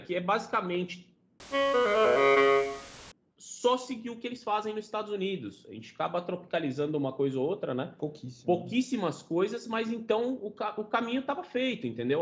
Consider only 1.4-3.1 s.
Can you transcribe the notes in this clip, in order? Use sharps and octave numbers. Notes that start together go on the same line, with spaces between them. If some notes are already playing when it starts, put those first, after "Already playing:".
C#4
B3
G#3
A3
B2
C#3
C#3